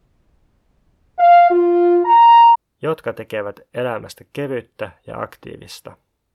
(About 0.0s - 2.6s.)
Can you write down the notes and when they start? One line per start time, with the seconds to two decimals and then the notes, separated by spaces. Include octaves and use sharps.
1.18 F5
1.50 F4
2.04 A#5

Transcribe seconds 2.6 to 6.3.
jotka tekevät elämästä kevyttä ja aktiivista.